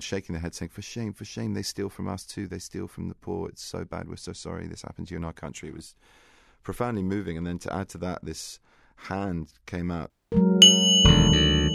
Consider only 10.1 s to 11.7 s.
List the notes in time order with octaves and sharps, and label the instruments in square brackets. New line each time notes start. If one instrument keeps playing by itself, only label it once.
[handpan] F#3 G#3 A#4
[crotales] F#7
[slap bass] E1 D2 [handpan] D#3 A4 D5
[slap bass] D2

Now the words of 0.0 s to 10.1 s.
shaking their heads, saying, "For shame, for shame! They steal from us too. They steal from the poor. It's so bad. We're so sorry. This happened to you in our country." It was profoundly moving. And then to add to that, this hand came out.